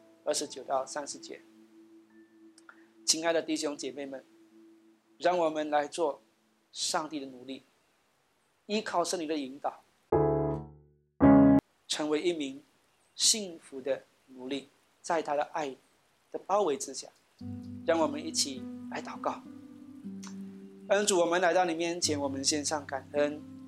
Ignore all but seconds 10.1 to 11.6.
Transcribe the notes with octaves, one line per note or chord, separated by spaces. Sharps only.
D2 D3 A3 E4 G#4
E2 C#3 G#3 C#4